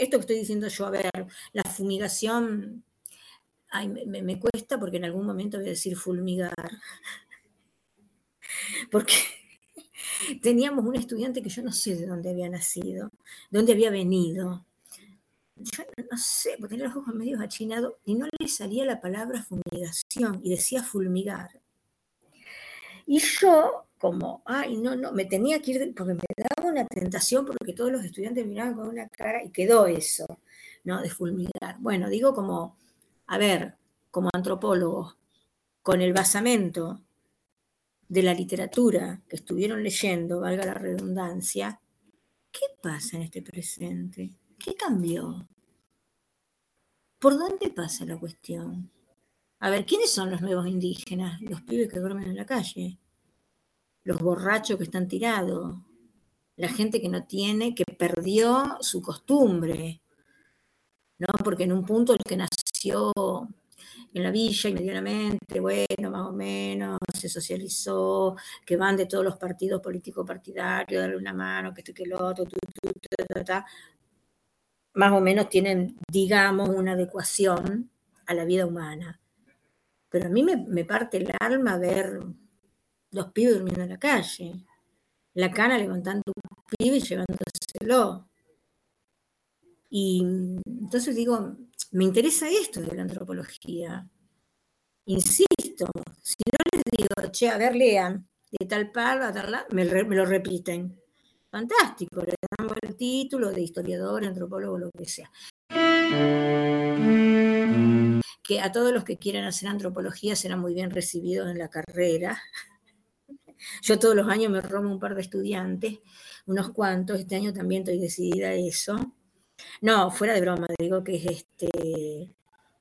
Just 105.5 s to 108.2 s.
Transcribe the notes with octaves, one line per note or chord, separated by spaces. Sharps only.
E4
D3
A3
A#2